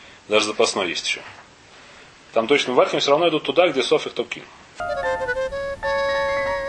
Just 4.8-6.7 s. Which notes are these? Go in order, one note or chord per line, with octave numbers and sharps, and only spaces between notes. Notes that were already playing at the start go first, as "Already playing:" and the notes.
Already playing: D#5 F5 D#6 F6
D5
C#5
C5 A5 A6
C5
B4
C5
C#5
C#5 A5 A6
A#6
A5 A6
C7
B6
A#5 A#6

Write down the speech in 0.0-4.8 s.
даже запасной есть еще. Там точно в Архим все равно идут туда, где софик тукин.